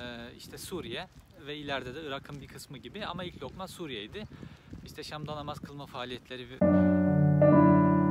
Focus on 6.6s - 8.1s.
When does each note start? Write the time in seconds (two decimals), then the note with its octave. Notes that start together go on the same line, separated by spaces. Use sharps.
6.61 F#2 D4
7.07 D3
7.42 D4
7.52 F#2 E4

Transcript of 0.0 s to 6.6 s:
işte Suriye ve ileride de Irak'ın bir kısmı gibi ama ilk lokma Suriye'ydi. İşte Şam'da namaz kılma faaliyetleri